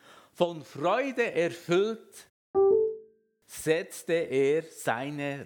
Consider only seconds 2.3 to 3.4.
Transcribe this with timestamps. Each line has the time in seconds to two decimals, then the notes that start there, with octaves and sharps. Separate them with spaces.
2.55 G4
2.71 A4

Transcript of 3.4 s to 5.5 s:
setzte er seine